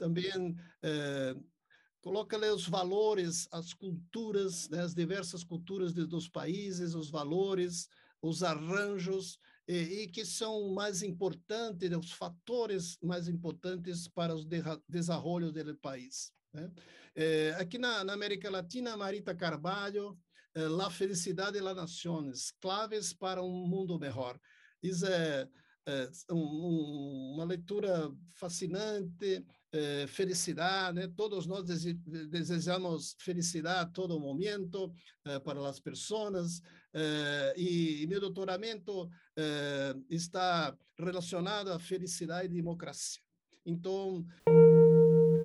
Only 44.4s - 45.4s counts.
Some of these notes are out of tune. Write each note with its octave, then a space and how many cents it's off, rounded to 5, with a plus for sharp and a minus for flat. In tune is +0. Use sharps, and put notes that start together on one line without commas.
E3 +5 A#4 -20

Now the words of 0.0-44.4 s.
também eh, coloca os valores, as culturas, né? as diversas culturas de, dos países, os valores, os arranjos, e, e, que são mais importantes, os fatores mais importantes para o de, desenvolvimento do país. Né? Eh, aqui na, na, América Latina, Marita Carvalho, eh, La Felicidade e las Nações, claves para um mundo melhor. Isso é é, um, uma leitura fascinante, é, felicidade, né? todos nós desejamos felicidade a todo momento é, para as pessoas, e, meu doutoramento está relacionado à felicidade e democracia. Então,